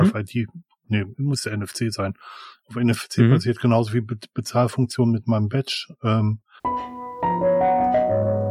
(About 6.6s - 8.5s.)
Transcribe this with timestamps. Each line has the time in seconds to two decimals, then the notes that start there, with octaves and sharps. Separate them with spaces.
6.65 B3 B5
6.94 B3
7.22 F3 A#5
7.41 C#5
7.51 B3
7.61 F#5
7.80 F#3 F#5
7.94 D#5
8.08 G#2 C#5
8.23 C#5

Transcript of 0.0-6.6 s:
RFID. Nee, muss ja NFC sein. Auf NFC Mhm. basiert genauso wie Be Bezahlfunktion mit meinem Badge. Ähm,